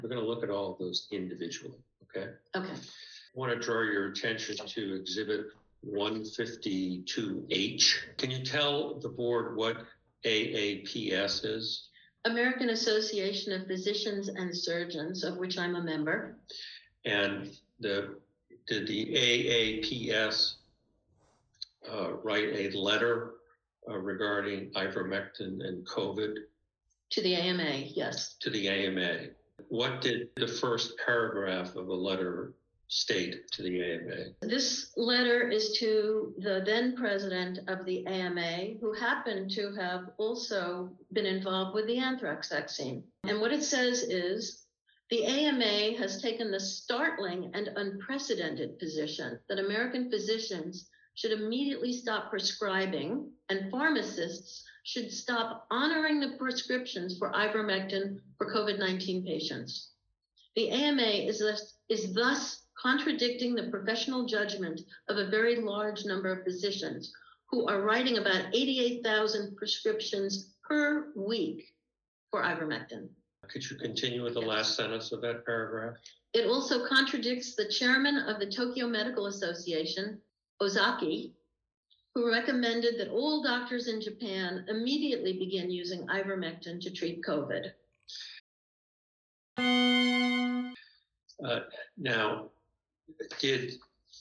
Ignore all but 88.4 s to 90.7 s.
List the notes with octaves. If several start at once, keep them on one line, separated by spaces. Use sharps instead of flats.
B3 F#5 C6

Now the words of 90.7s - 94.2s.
Uh, Now, did